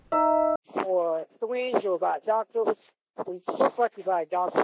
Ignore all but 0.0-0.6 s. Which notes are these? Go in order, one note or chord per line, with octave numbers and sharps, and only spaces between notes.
D#4 E5